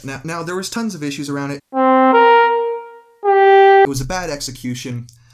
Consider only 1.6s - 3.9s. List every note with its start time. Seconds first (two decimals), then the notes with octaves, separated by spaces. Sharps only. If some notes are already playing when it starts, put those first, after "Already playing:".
1.75 C4
2.13 A#4
3.25 G4